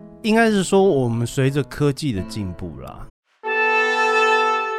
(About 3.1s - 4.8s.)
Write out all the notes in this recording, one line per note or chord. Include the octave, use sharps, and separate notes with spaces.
B3 G4 A4 A5